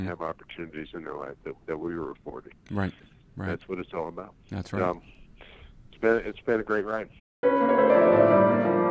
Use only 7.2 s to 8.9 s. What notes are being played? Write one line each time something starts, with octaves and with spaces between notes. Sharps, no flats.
C#4 B4
A#3
C#5
A3 C5
D5
F3
E5
A2 D5
G3
A#3
F3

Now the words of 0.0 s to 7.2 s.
have opportunities in their life that, that we were afforded. Right. Right. That's what it's all about. That's right. Um, it's been it's been a great ride.